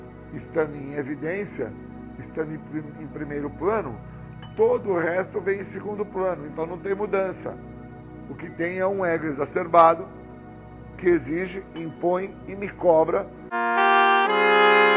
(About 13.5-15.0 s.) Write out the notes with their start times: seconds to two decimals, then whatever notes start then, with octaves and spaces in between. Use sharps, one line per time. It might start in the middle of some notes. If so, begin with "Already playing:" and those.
Already playing: A#3 F4
13.77 G4
14.26 G3 C4 F4 G#4